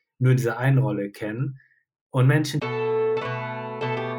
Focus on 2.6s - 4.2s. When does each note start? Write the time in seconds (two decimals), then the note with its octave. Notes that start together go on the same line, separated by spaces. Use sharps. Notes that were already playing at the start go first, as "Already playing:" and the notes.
2.61 B2 A3 A4
3.17 A4
3.21 B2 A3 B4
3.81 B2 A3 A4
3.97 G4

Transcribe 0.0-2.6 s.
nur in dieser einen Rolle kennen und Menschen,